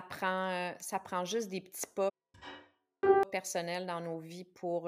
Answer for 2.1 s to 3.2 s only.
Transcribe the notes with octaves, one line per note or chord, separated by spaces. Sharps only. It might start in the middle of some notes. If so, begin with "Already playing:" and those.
G4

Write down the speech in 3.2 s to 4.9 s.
personnels dans nos vies pour,